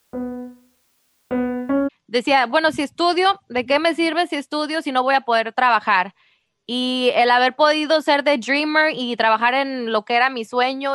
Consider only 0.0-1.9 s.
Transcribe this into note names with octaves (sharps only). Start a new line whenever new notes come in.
B3
B3
C#4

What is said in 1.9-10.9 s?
decía, bueno, si estudio, ¿de qué me sirve si estudio si no voy a poder trabajar? Y el haber podido ser de dreamer y trabajar en lo que era mi sueño